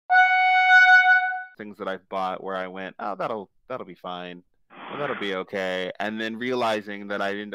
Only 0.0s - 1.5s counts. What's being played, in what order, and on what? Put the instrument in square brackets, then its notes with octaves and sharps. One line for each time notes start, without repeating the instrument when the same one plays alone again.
[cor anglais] F#5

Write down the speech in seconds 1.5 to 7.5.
things that I've bought, where I went, "Oh, that'll that'll be fine, well, that'll be okay," and then realizing that I ended